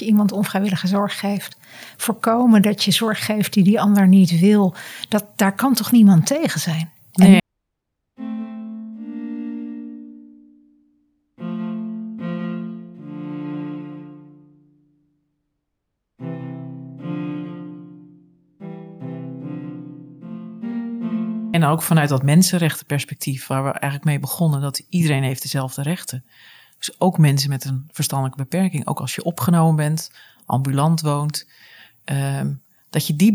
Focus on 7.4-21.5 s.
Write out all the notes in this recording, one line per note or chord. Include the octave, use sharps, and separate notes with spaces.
A3 C4
A#3 D4
F3 A3
F3 A3
D3 F3
C3 E3
D3 F3
E3 G3
C3 E3
D3 F3
F3 A3
G3 A#3
F3 A3